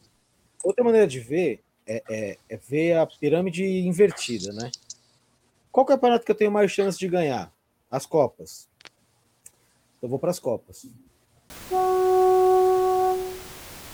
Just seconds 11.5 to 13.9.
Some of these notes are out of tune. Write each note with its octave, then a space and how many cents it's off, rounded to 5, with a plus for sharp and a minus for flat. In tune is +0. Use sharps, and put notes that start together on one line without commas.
F#4 +5